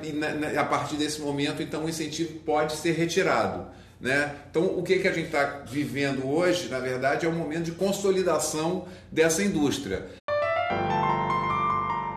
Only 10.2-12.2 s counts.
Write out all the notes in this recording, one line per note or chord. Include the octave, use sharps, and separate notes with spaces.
D5
E5
F5
G1 G2 F3 A3 E4 G5
A5
C6
A#5
C6
C6
D6
C6
A#5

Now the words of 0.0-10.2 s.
e na, a partir desse momento então o incentivo pode ser retirado. Né? Então, o que, que a gente está vivendo hoje, na verdade, é um momento de consolidação dessa indústria.